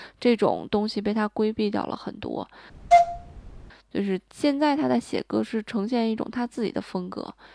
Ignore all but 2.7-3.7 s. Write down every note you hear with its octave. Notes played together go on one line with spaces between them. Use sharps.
F5